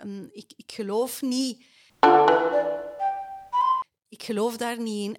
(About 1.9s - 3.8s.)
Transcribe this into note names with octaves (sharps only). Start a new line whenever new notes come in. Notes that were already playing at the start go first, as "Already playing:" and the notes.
D3 D4 F4
E3 B4
D5
G5
B5
C6